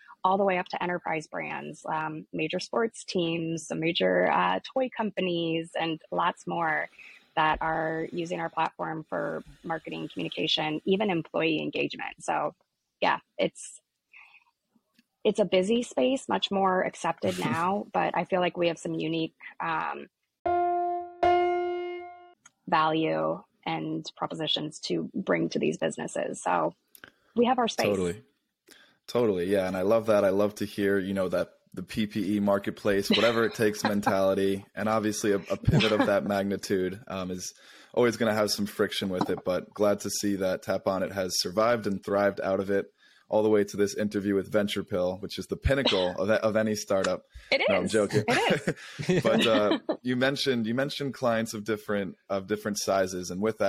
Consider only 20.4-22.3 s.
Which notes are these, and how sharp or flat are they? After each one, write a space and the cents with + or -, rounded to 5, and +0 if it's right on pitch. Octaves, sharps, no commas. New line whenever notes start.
F4 +10
F4 +20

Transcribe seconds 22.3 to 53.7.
value and propositions to bring to these businesses. So we have our space. Totally. Totally. Yeah. And I love that. I love to hear, you know, that the PPE marketplace, whatever it takes mentality. And obviously, a, a pivot of that magnitude um, is always going to have some friction with it. But glad to see that TapOnIt has survived and thrived out of it all the way to this interview with Venture Pill, which is the pinnacle of, of any startup. It is. No, I'm joking. It is. but uh, you mentioned you mentioned clients of different of different sizes, and with that,